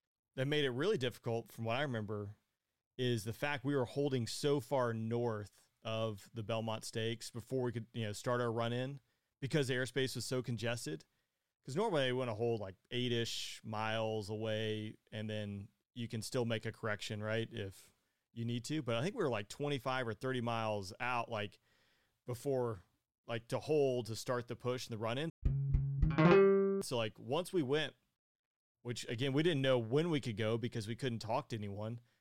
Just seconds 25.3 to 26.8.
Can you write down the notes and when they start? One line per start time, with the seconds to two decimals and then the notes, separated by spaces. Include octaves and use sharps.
25.45 C#3
25.74 C#3
26.02 D#3
26.10 C#3
26.18 D#3
26.25 F3
26.31 G3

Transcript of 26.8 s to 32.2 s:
So, like, once we went, which again, we didn't know when we could go because we couldn't talk to anyone.